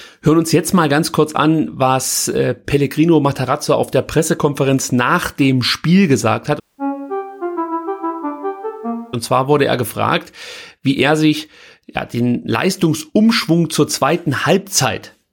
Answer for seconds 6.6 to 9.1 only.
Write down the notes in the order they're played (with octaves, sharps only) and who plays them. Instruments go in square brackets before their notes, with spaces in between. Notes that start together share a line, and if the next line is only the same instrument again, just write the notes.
[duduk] C#4
G4
F4
E4
E4
G4
E4
D4
G4
A4
A#3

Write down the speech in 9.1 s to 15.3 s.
Und zwar wurde er gefragt, wie er sich ja, den Leistungsumschwung zur zweiten Halbzeit